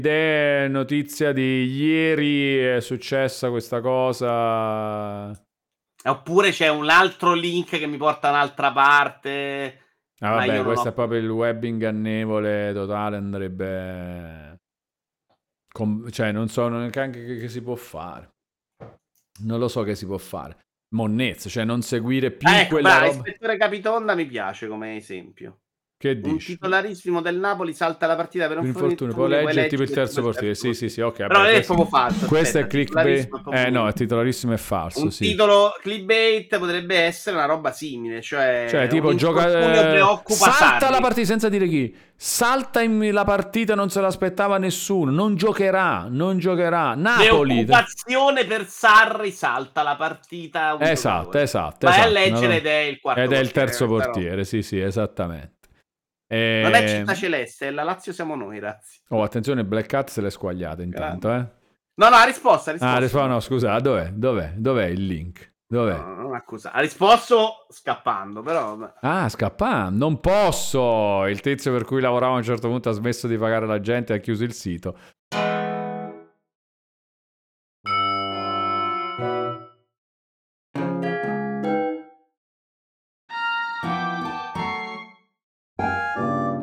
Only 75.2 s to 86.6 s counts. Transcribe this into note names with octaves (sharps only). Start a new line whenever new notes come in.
E3 G#3 A3 B3
G2 E6 C#7
F#3 F4
A#2 B3 E4 F#4 B4 D5
C#3 F3
G#4 F5 G#6
C#2
D#4 B4 G5
A#5 F6
F3 B3 E4 G5 D6
B3 A5
F#3 A3 A#5 C#6 C7
F5 G5 G#5
G2 A#2 C#3 F4 D5